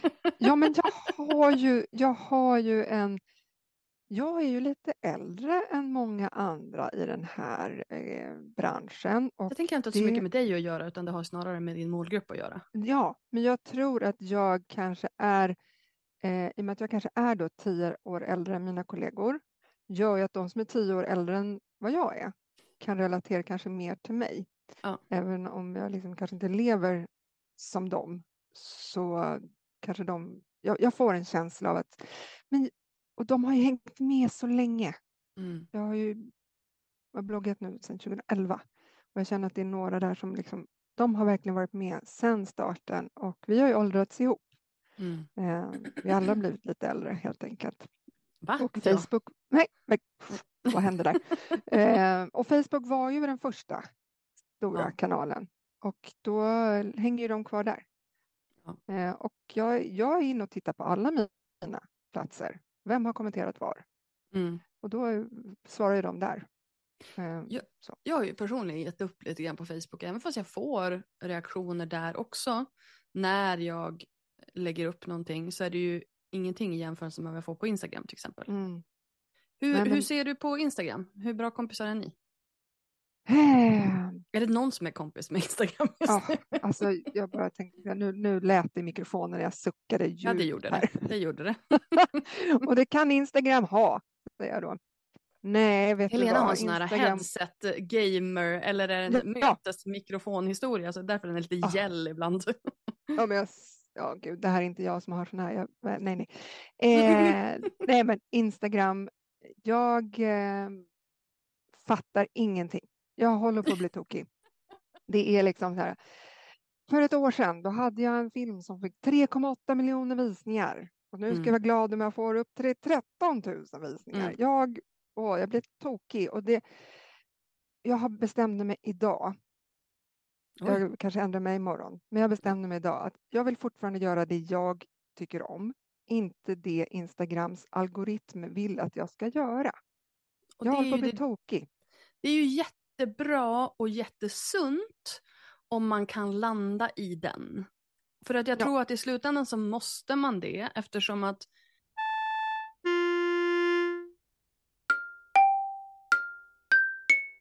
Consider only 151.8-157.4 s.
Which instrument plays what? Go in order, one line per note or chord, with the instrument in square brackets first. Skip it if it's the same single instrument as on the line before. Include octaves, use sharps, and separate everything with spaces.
[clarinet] A5
F4
[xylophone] F6
G5
F6
G6
C#7